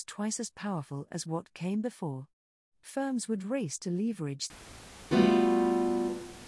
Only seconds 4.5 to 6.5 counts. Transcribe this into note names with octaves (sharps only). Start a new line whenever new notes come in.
G3 A3 B3 F4 F#4